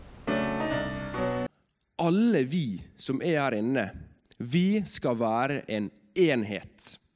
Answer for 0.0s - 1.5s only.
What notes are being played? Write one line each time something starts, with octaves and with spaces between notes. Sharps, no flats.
C#3 F#3 A3 D4
D#4
C2 D4
B2 F#3